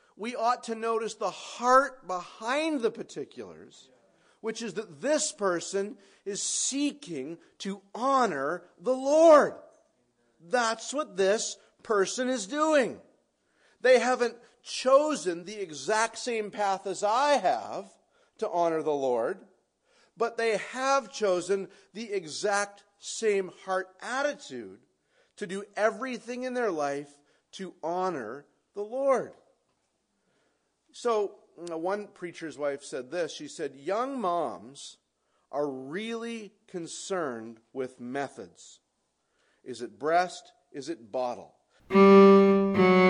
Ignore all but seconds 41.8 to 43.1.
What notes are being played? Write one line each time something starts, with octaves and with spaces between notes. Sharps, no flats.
G3
F#3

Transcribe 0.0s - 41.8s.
we ought to notice the heart behind the particulars, which is that this person is seeking to honor the Lord. That's what this person is doing. They haven't chosen the exact same path as I have to honor the Lord, but they have chosen the exact same heart attitude to do everything in their life to honor the Lord. So, one preacher's wife said this. She said, Young moms are really concerned with methods. Is it breast? Is it bottle?